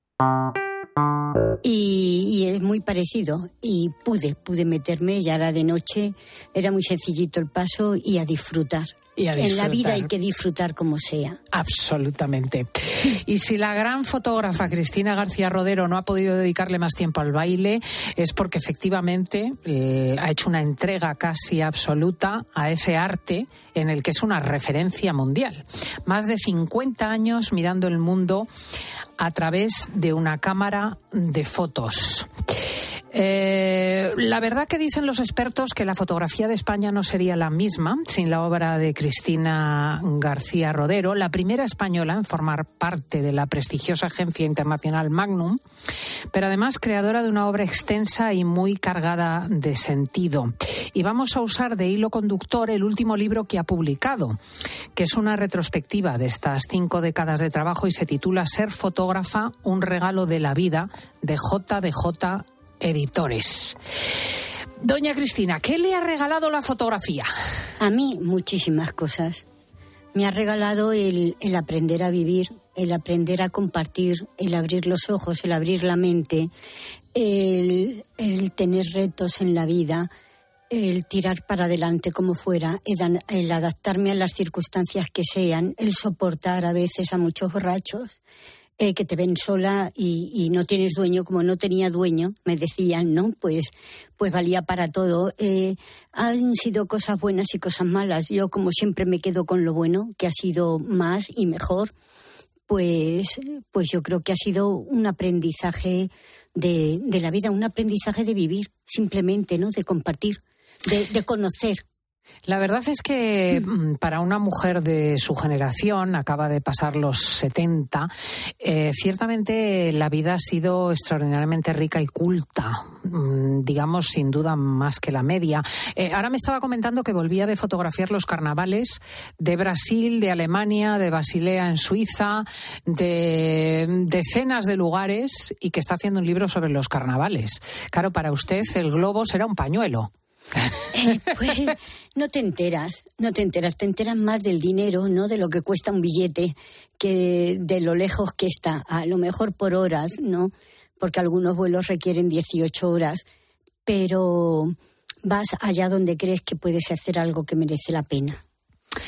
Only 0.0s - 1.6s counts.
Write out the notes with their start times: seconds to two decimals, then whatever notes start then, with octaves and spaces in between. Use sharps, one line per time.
0.20 C3
0.56 G4
0.97 D3
1.35 A1